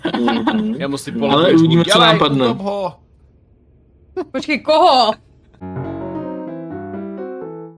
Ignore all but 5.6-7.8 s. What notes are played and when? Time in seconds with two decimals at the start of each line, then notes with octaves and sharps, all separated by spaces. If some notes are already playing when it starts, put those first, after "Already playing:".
Already playing: F#2
5.76 F#1
5.84 E4
6.00 F#3
6.15 D#4
6.23 C4
6.47 E3 E4
6.70 G2 F#4
6.93 G3 E4
7.17 C4 F#4
7.41 E3 A4